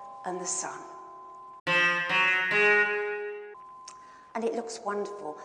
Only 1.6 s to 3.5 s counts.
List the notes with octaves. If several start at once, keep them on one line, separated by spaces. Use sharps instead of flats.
F3
F#3
G#3